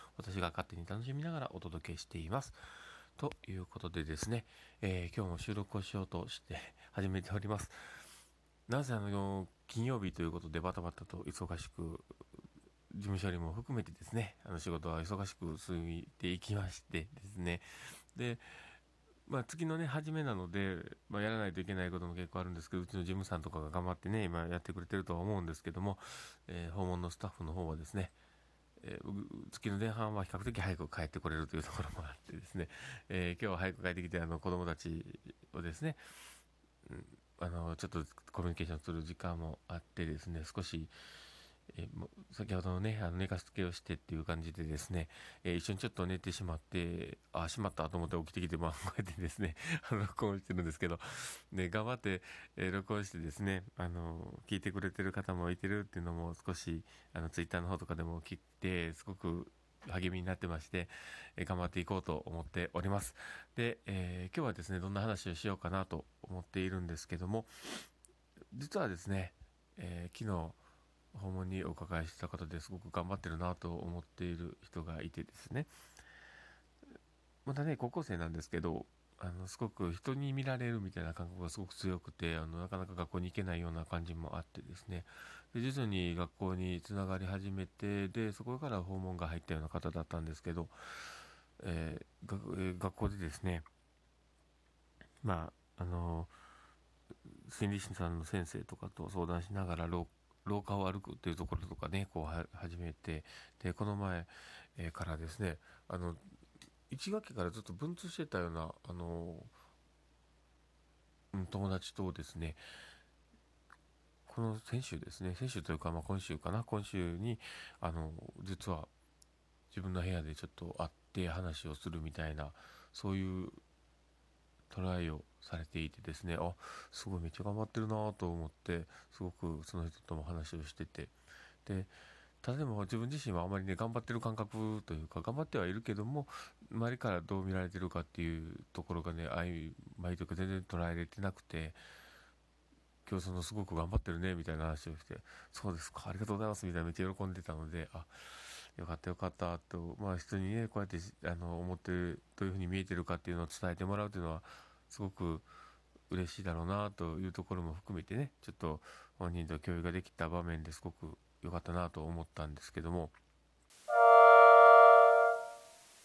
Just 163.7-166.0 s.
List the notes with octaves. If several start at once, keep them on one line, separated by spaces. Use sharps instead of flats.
A#4 D5 E5 F5